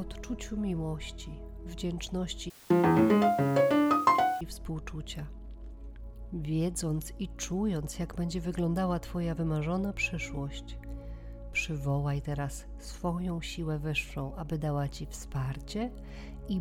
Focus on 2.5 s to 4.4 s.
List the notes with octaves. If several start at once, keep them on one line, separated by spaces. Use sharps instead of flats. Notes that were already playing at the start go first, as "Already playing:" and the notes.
F3
E2
A2
G#3
F5
C#3
C#5
D4
D#6
C6
F#5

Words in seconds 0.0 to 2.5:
odczuciu miłości, wdzięczności